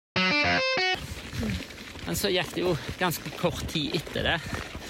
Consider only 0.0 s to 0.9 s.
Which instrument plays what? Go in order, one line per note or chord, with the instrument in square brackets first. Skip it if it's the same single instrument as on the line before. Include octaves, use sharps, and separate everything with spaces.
[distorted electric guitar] F#3
D4
F2
C5
F#4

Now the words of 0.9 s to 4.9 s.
da. Men så gikk det jo ganske kort tid etter det